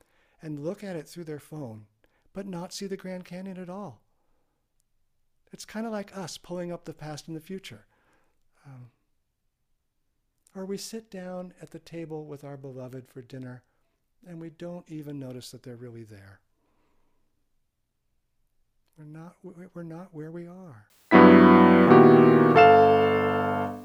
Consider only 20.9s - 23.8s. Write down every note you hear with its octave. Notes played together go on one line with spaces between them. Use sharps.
G2 F#3 B3 E4 B6
A#2 D#3 B3 E4 F#4 G4
G1 A4 F5 E7